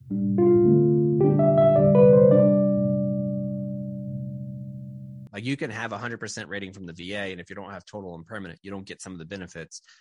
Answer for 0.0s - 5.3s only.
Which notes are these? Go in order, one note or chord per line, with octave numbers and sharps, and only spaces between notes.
A2 G3 D4
F4
D3 A3 C4
D3 G3 D4 G4
E5
E5
E2 D3 G3 D5
B4
C5
C3 G3 D4 D5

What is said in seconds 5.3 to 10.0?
Like you can have 100% rating from the VA, and if you don't have total and permanent, you don't get some of the benefits